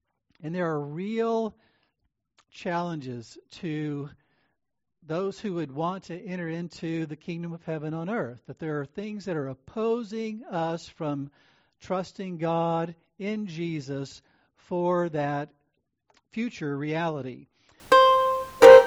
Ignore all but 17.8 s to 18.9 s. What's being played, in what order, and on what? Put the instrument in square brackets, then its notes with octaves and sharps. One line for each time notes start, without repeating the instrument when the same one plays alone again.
[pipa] C5
[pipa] A3 G4 A#4 [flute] C5